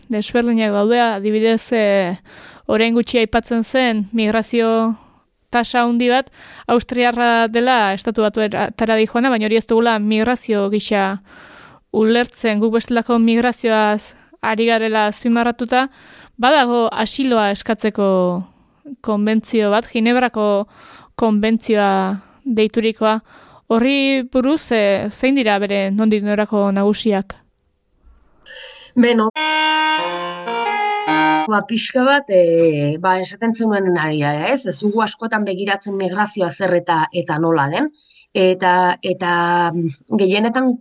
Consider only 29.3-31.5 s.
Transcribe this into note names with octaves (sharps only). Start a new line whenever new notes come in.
D#4
F3
A#3
G#4
D#3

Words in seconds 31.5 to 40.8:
ba, pixka bat, e, ba, esaten zenuen ari ez? Ez dugu askotan begiratzen migrazioa zer eta, eta nola den. Eta, eta mm, gehienetan